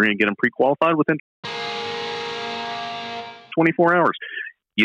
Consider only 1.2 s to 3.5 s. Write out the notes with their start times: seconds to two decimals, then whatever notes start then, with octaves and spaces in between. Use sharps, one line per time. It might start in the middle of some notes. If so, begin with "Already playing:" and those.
1.45 A#3 G#4